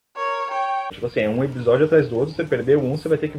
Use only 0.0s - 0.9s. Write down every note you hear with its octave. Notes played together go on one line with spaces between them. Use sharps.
A#4 C#5
C#5 G5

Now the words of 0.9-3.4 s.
Tipo assim, é um episódio atrás do outro, você perdeu um, você vai ter que